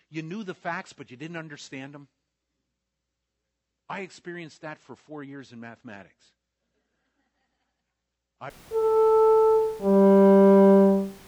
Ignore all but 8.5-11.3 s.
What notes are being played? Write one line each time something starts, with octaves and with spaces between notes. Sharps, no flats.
A4
G3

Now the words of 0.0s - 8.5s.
you knew the facts but you didn't understand them? I experienced that for four years in mathematics. I